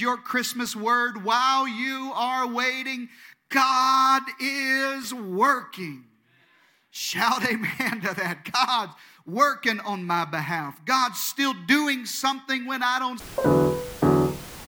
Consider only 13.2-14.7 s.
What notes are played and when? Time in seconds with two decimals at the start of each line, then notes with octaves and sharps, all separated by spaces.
13.38 C5
13.44 E2 D3 F#3 B4
14.02 E2 D3 F#3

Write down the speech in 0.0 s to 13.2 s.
your Christmas word. While you are waiting, God is working. Shout amen to that. God's working on my behalf. God's still doing something when I don't